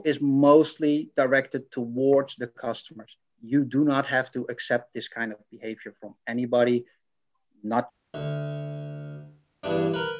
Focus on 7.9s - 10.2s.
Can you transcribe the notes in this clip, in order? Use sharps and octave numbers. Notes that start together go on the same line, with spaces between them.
D2
E2 G2 D4
A#4 B4